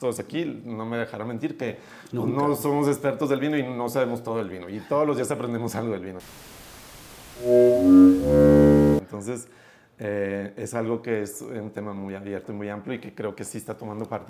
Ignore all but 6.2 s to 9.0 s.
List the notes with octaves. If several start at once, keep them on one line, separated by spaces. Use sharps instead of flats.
B2
F#2
D2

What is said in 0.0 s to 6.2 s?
todos aquí, no me dejará mentir que pues, no somos expertos del vino y no sabemos todo del vino. Y todos los días aprendemos algo del vino.